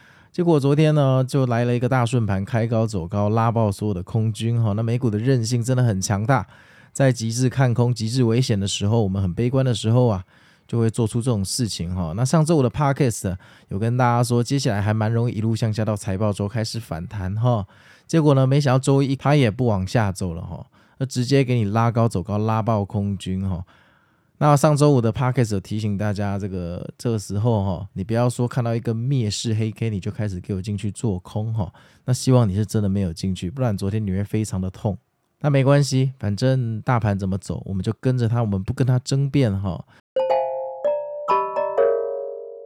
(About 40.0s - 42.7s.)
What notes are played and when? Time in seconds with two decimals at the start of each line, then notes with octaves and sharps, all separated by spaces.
40.16 C5 A5
40.30 C5 E5 F5 G#5 A5
40.85 D5 A#5
41.28 G4 D#5 A5 B5 C#6 E6
41.56 D5 D#5 A#5
41.77 G#4 A#4 C#5 E5 F5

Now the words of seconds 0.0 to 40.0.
结果昨天呢，就来了一个大顺盘，开高走高，拉爆所有的空军哈。那美股的韧性真的很强大，在极致看空、极致危险的时候，我们很悲观的时候啊，就会做出这种事情哈。那上周五的 Podcast 有跟大家说，接下来还蛮容易一路向下到财报周开始反弹哈。结果呢，没想到周一它也不往下走了哈，那直接给你拉高走高，拉爆空军哈。那上周五的 Podcast 有提醒大家，这个这个时候哈，你不要说看到一个灭世黑 K 你就开始给我进去做空哈。那希望你是真的没有进去，不然昨天你会非常的痛。那没关系，反正大盘怎么走，我们就跟着它，我们不跟它争辩哈。